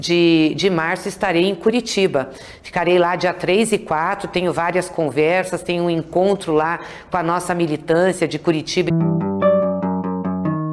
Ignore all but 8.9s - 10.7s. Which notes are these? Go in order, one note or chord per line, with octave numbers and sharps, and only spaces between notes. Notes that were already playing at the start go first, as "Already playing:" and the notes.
Already playing: E3
G2
G2
F#3 D5
F#2
F#2
F#2
F#2
D#3